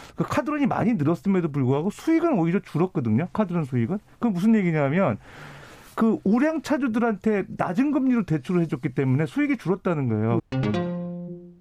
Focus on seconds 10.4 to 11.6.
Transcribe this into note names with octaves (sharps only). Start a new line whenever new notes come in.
C3
G#2
F3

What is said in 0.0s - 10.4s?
그 카드론이 많이 늘었음에도 불구하고 수익은 오히려 줄었거든요. 카드론 수익은. 그 무슨 얘기냐면 그 우량 차주들한테 낮은 금리로 대출을 해줬기 때문에 수익이 줄었다는 거예요.